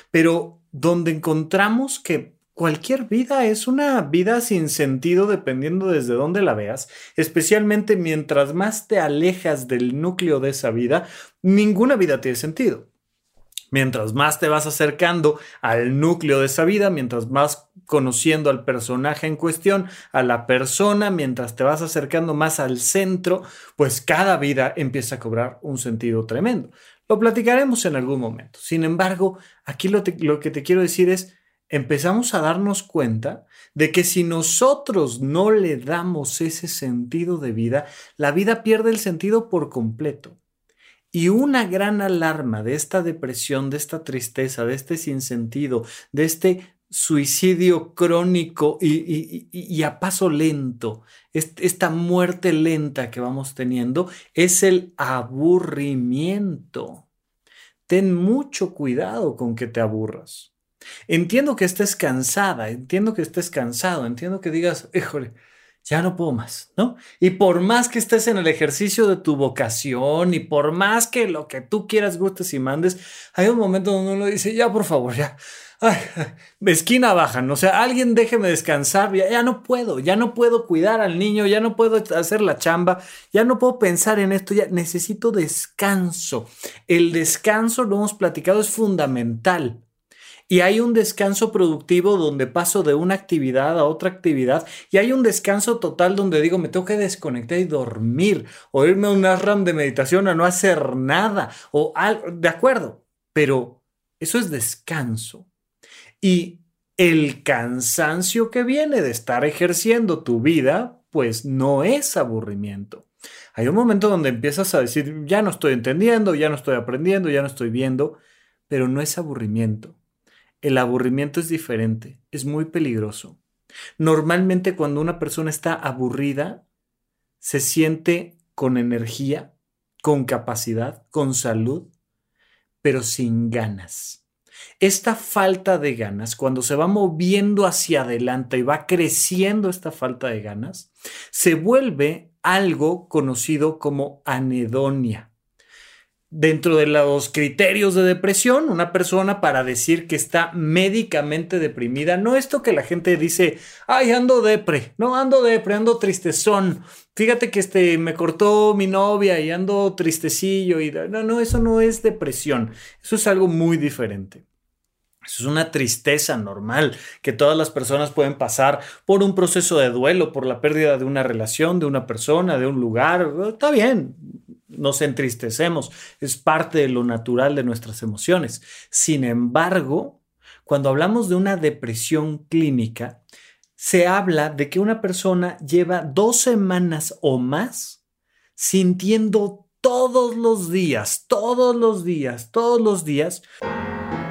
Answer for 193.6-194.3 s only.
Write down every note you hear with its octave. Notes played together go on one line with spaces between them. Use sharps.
F#1 E2 B2 G#3 A#4 C5
C#3 E3